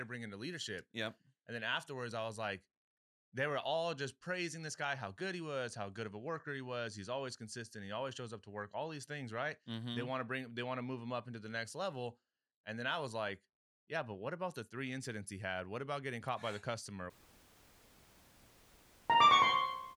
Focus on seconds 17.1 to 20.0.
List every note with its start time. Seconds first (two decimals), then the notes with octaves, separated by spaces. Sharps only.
19.10 A#5
19.20 D6
19.31 C#6
19.42 C6